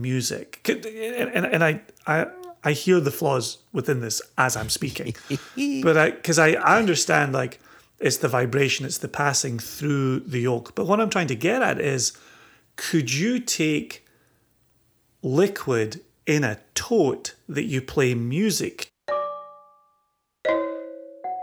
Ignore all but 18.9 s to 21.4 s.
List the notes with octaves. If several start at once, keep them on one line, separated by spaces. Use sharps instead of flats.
D5 G#5 D6
E4 C5 C#5 D#5
F#5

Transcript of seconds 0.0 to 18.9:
music. And, and, and I, I I hear the flaws within this as I'm speaking, but I because I, I understand like it's the vibration, it's the passing through the yolk. But what I'm trying to get at is, could you take liquid in a tote that you play music